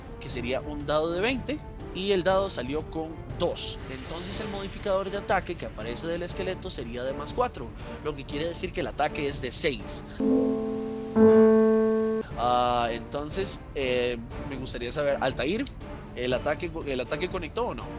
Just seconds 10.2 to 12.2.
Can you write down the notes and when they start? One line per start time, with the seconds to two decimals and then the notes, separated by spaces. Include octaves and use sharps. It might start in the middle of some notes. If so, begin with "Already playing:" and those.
Already playing: A3 C4
10.31 C4
11.16 A3